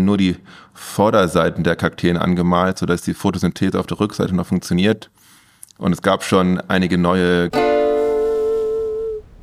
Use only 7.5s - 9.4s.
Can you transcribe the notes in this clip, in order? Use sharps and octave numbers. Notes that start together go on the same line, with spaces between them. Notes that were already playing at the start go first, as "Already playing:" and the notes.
B3 D4 F4 A4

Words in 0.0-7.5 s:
nur die Vorderseiten der Kakteen angemalt, sodass die Photosynthese auf der Rückseite noch funktioniert. Und es gab schon einige neue